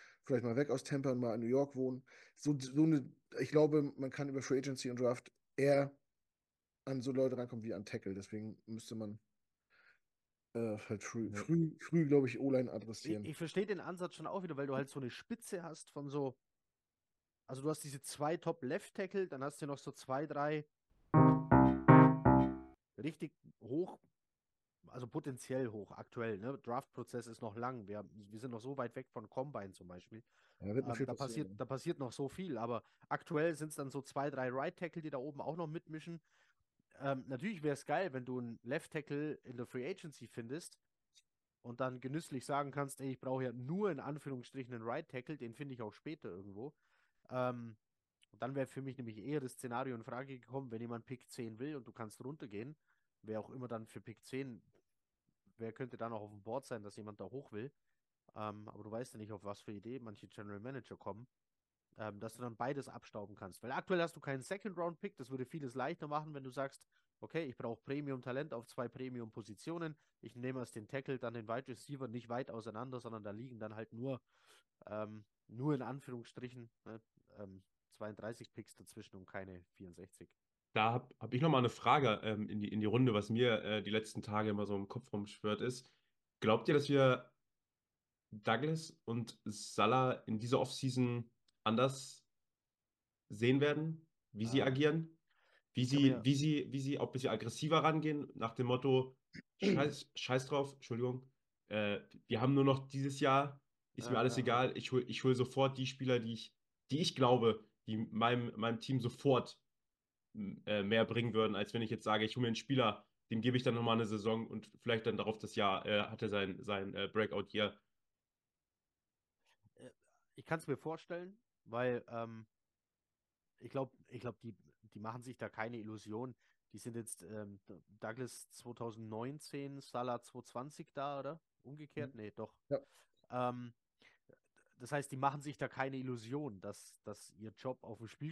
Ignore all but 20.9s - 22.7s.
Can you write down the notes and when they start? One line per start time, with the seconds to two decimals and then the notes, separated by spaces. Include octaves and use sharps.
21.14 C3 D#3
21.52 C2
21.88 C3 D#3
22.25 C2